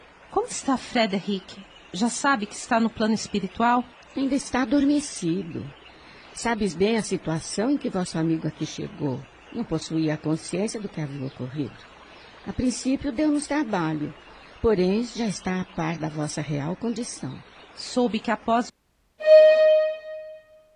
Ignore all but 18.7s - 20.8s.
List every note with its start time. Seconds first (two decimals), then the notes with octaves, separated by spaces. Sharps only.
19.25 D#5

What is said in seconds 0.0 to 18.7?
Como está Frederic? Já sabe que está no plano espiritual? Ainda está adormecido. Sabes bem a situação em que vosso amigo aqui chegou. Não possuía a consciência do que havia ocorrido. A princípio deu-nos trabalho, porém já está a par da vossa real condição. Soube que após